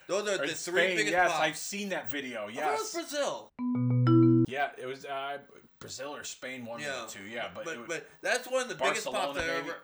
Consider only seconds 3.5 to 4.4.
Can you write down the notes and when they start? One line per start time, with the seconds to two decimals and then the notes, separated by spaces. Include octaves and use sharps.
3.59 B3
3.75 B2
3.91 B2
4.06 B3 E4
4.23 B3